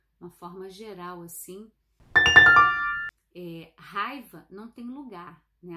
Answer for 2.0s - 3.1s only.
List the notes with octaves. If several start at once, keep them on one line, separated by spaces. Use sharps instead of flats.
A6
F7
A6
F6
D6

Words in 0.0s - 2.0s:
uma forma geral, assim,